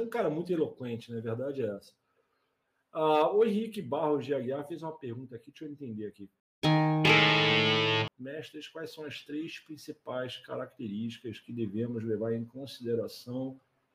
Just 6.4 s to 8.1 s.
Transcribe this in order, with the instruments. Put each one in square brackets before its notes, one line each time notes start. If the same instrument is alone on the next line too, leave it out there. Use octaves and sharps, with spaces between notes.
[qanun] D#3 G#5
[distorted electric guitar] A2 [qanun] G#3 A4 A#4